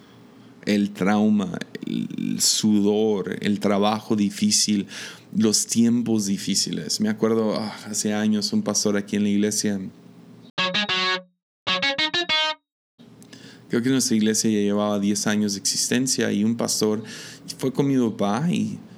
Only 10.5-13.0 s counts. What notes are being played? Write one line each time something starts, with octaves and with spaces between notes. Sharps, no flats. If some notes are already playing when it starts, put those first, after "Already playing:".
F#3
G#3
F#3
F#3
C#4
D#4
F4
D#4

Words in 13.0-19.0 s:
creo que nuestra iglesia ya llevaba 10 años de existencia y un pastor fue con mi papá y